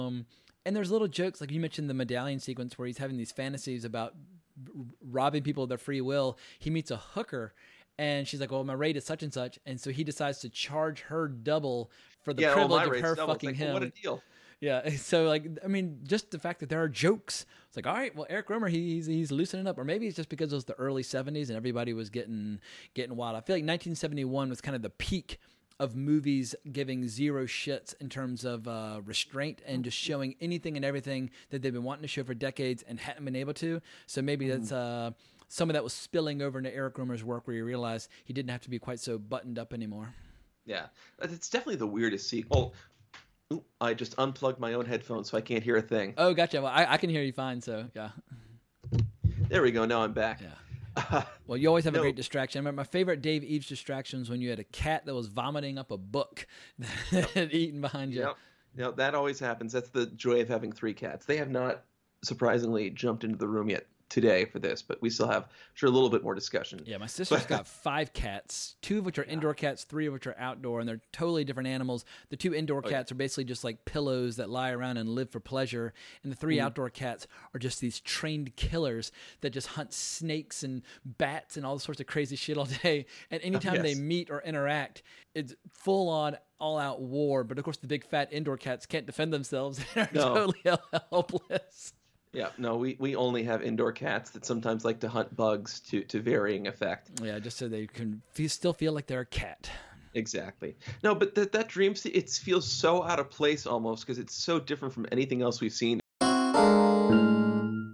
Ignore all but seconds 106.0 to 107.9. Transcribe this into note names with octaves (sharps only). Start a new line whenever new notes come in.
C4 E4 F#4
G#3 D4 A4 A#4 F5
A2 F6